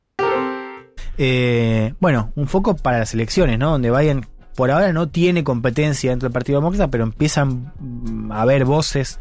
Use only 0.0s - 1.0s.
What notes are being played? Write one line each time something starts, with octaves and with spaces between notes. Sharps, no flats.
C4 G4 A4 A#4 C5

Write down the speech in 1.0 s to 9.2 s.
eh, bueno, un foco para las elecciones, ¿no? Donde Biden por ahora no tiene competencia dentro del Partido Demócrata, pero empiezan mm, a haber voces